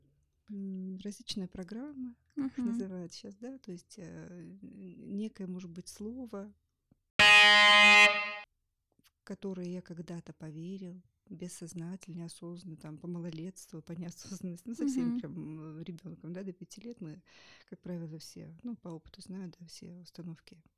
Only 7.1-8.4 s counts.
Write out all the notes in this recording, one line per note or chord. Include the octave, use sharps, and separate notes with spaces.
D#5 G#5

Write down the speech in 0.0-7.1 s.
различные программы, как uh-huh. их называют сейчас, да, то есть э, некое, может быть, слово,